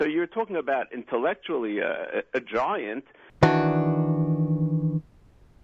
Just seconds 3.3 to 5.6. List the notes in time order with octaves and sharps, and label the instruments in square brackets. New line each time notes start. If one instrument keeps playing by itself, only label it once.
[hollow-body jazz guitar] D#3 E3 D4 F#4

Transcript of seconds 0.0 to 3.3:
So you're talking about intellectually a, a giant,